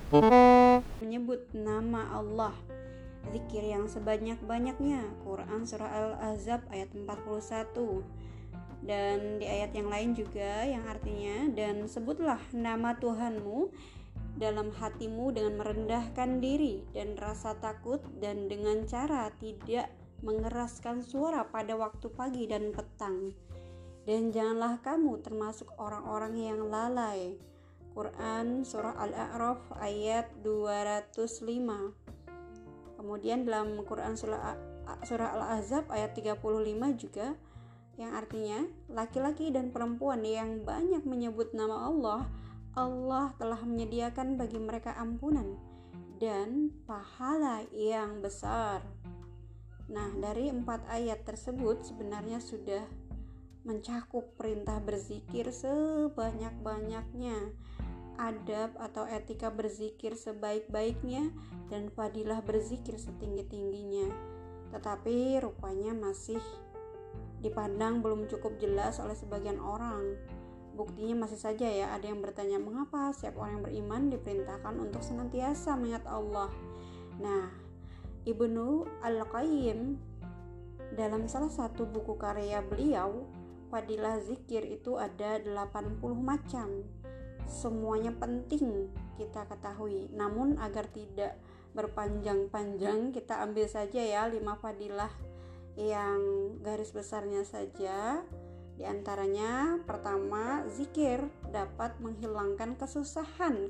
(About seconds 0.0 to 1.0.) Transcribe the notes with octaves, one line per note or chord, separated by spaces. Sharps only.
D3
A3
B3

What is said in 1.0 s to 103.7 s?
menyebut nama Allah. Zikir yang sebanyak-banyaknya Quran Surah Al-Ahzab ayat 41 dan di ayat yang lain juga yang artinya dan sebutlah nama Tuhanmu dalam hatimu dengan merendahkan diri dan rasa takut dan dengan cara tidak mengeraskan suara pada waktu pagi dan petang. Dan janganlah kamu termasuk orang-orang yang lalai. Quran Surah Al-A'raf ayat 205 Kemudian dalam Quran Surah, Al-Ahzab ayat 35 juga yang artinya laki-laki dan perempuan yang banyak menyebut nama Allah Allah telah menyediakan bagi mereka ampunan dan pahala yang besar. Nah, dari empat ayat tersebut sebenarnya sudah mencakup perintah berzikir sebanyak-banyaknya, adab atau etika berzikir sebaik-baiknya, dan fadilah berzikir setinggi-tingginya. Tetapi rupanya masih dipandang belum cukup jelas oleh sebagian orang. Buktinya masih saja ya ada yang bertanya mengapa setiap orang yang beriman diperintahkan untuk senantiasa mengingat Allah. Nah, Ibnu Al-Qayyim dalam salah satu buku karya beliau, Fadilah Zikir itu ada 80 macam. semuanya penting kita ketahui. Namun agar tidak berpanjang-panjang, kita ambil saja ya lima fadilah yang garis besarnya saja. Di antaranya pertama, zikir dapat menghilangkan kesusahan,